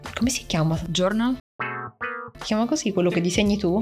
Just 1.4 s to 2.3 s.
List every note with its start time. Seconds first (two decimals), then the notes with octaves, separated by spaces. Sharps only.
1.59 B2 A3 C4 F#4 G#4 A4
2.01 A#3 B3 B4